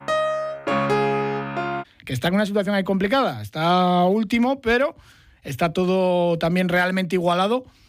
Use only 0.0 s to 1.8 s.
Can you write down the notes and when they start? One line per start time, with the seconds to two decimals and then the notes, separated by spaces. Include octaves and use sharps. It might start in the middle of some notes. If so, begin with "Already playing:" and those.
Already playing: C#2 C#3
0.08 D#5
0.67 C#2 C#3 C#5
0.90 G#4
1.57 F4